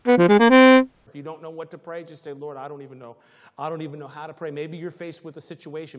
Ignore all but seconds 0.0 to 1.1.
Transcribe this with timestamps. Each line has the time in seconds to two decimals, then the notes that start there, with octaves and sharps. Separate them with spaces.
0.07 B3
0.18 F3
0.28 G#3
0.39 A#3
0.50 C4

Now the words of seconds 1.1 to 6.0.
If you don't know what to pray, just say, Lord, I don't even know. I don't even know how to pray. Maybe you're faced with a situation.